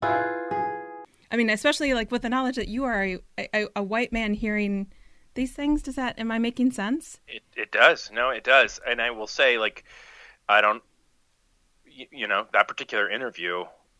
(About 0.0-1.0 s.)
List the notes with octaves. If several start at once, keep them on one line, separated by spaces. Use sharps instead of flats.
E4 F4 G#4 B4
G#4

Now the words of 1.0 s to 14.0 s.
I mean, especially like with the knowledge that you are a, a, a white man hearing these things. Does that am I making sense? It it does. No, it does. And I will say, like, I don't, you, you know, that particular interview,